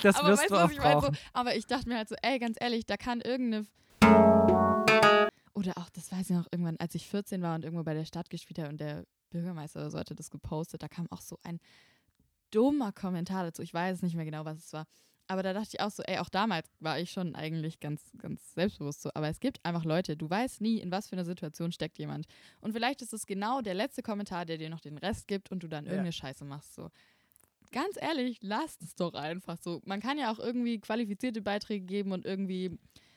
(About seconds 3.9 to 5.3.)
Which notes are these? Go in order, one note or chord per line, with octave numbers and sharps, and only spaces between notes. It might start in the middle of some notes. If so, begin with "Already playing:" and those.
F#2 G#3 A3
F#4
A3
G#3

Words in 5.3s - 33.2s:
oder auch, das weiß ich noch irgendwann, als ich 14 war und irgendwo bei der Stadt gespielt habe und der Bürgermeister oder so hatte das gepostet, da kam auch so ein dummer Kommentar dazu. Ich weiß nicht mehr genau, was es war. Aber da dachte ich auch so, ey, auch damals war ich schon eigentlich ganz, ganz selbstbewusst so. Aber es gibt einfach Leute, du weißt nie, in was für einer Situation steckt jemand. Und vielleicht ist es genau der letzte Kommentar, der dir noch den Rest gibt und du dann Ja. irgendeine Scheiße machst. So. Ganz ehrlich, lasst es doch einfach so. Man kann ja auch irgendwie qualifizierte Beiträge geben und irgendwie